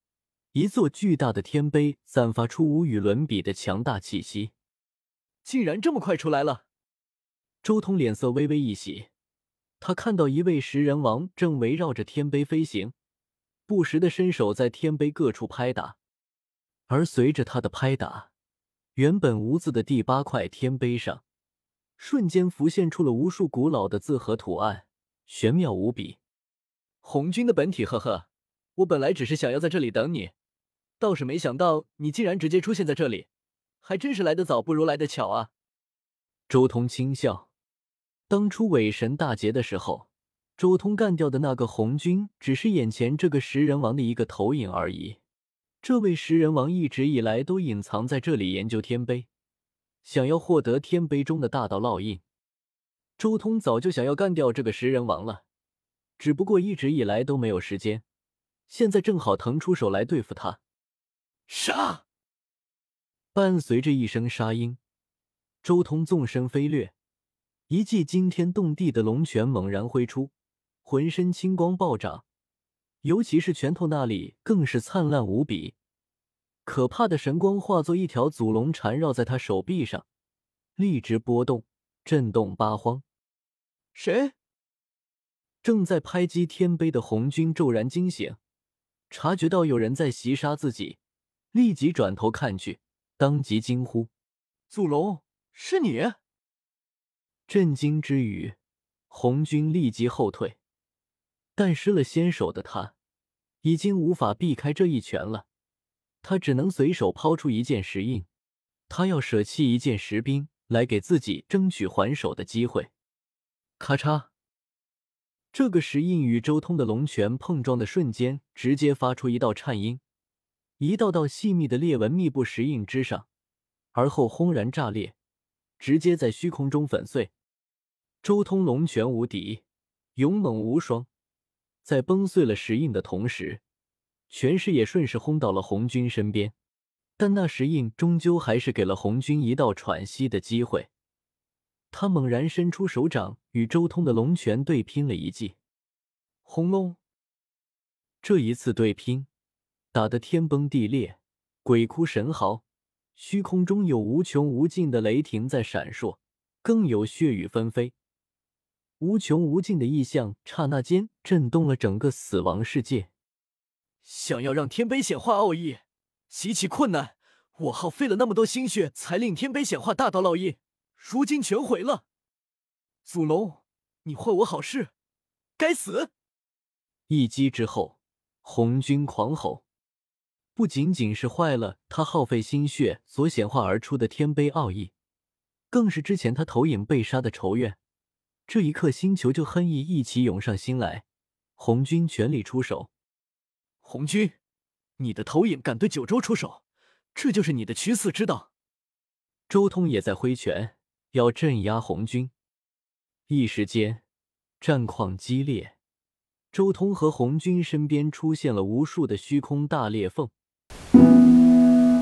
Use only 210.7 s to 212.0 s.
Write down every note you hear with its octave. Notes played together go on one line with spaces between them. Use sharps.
E3 B3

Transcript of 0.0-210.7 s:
一座巨大的天碑散发出无与伦比的强大气息。竟然这么快出来了！周通脸色微微一喜，他看到一位食人王正围绕着天碑飞行，不时的伸手在天碑各处拍打，而随着他的拍打，原本无字的第八块天碑上，瞬间浮现出了无数古老的字和图案，玄妙无比。红军的本体，呵呵，我本来只是想要在这里等你，倒是没想到你竟然直接出现在这里，还真是来得早不如来得巧啊！周通轻笑。当初伪神大劫的时候，周通干掉的那个红军，只是眼前这个食人王的一个投影而已。这位食人王一直以来都隐藏在这里研究天碑，想要获得天碑中的大道烙印。周通早就想要干掉这个食人王了，只不过一直以来都没有时间，现在正好腾出手来对付他。杀！伴随着一声杀音，周通纵身飞掠。一记惊天动地的龙拳猛然挥出，浑身青光暴涨，尤其是拳头那里更是灿烂无比。可怕的神光化作一条祖龙缠绕在他手臂上，立直波动，震动八荒。谁？正在拍击天碑的红军骤然惊醒，察觉到有人在袭杀自己，立即转头看去，当即惊呼：“祖龙，是你！”震惊之余，红军立即后退，但失了先手的他已经无法避开这一拳了。他只能随手抛出一件石印，他要舍弃一件石兵来给自己争取还手的机会。咔嚓！这个石印与周通的龙拳碰撞的瞬间，直接发出一道颤音，一道道细密的裂纹密布石印之上，而后轰然炸裂，直接在虚空中粉碎。周通龙拳无敌，勇猛无双，在崩碎了石印的同时，权势也顺势轰到了红军身边。但那石印终究还是给了红军一道喘息的机会。他猛然伸出手掌，与周通的龙拳对拼了一记。轰隆！这一次对拼，打得天崩地裂，鬼哭神嚎，虚空中有无穷无尽的雷霆在闪烁，更有血雨纷飞。无穷无尽的异象，刹那间震动了整个死亡世界。想要让天杯显化奥义，极其困难。我耗费了那么多心血，才令天杯显化大道烙印，如今全毁了。祖龙，你坏我好事，该死！一击之后，红军狂吼，不仅仅是坏了他耗费心血所显化而出的天杯奥义，更是之前他投影被杀的仇怨。这一刻，星球就恨意一起涌上心来。红军全力出手。红军，你的投影敢对九州出手，这就是你的取死之道。周通也在挥拳，要镇压红军。一时间，战况激烈。周通和红军身边出现了无数的虚空大裂缝，